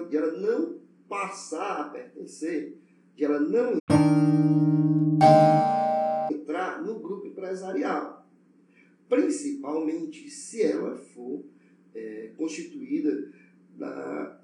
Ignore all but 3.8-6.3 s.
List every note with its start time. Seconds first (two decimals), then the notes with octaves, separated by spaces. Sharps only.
3.90 D#3 D4 A#4
5.21 D3 G#3 A#3 G5